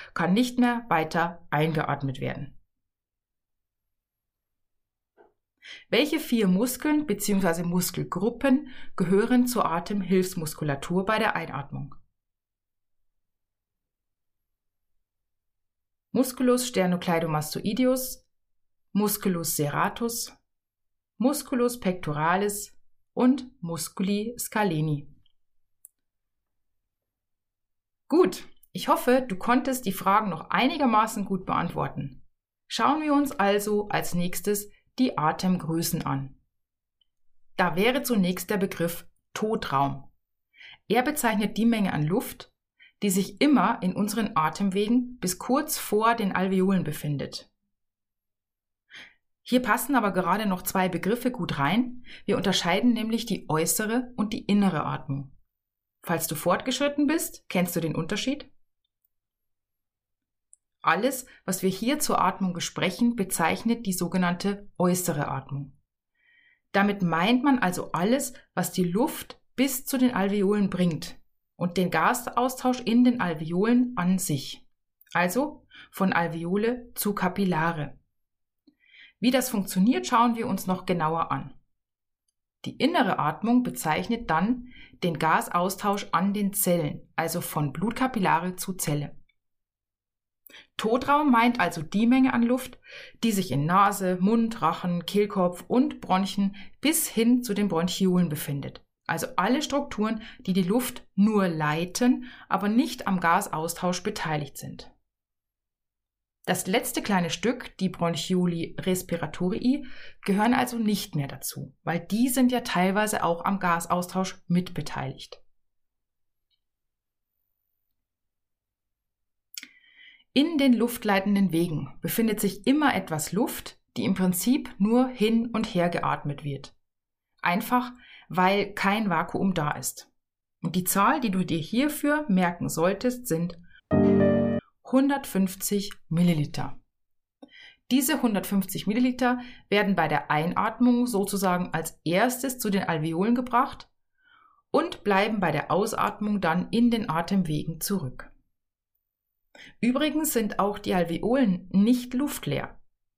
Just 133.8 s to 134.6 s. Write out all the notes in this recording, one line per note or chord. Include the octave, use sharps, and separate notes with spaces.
G2 D3 G3 A#3 D#5
D5